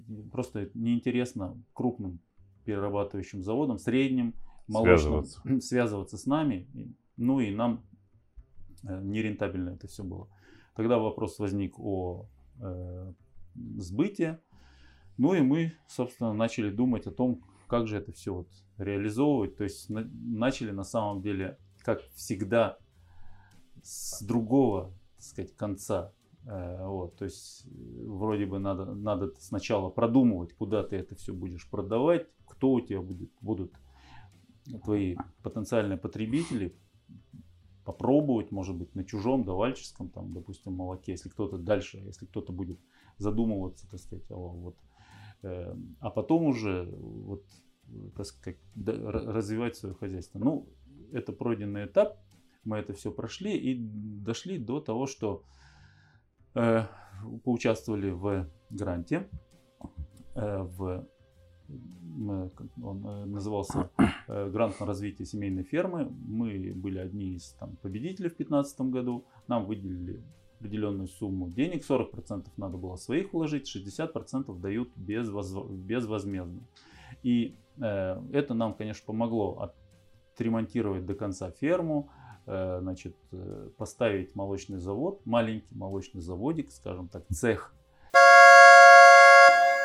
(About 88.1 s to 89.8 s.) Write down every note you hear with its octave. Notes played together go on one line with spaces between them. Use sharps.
C#5 F5